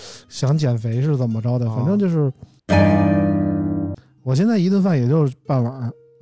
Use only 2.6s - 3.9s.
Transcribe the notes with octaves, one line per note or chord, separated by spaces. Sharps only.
E2 G2 D#4 D5 G#5